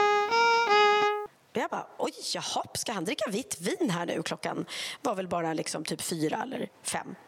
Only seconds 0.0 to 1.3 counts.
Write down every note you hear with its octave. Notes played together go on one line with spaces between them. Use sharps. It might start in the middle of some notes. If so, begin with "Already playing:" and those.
Already playing: G#4
A#4
G#4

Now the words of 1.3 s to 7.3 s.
Och jag bara, oj, jaha, ska han dricka vitt vin här nu? Klockan var väl bara liksom typ fyra eller fem.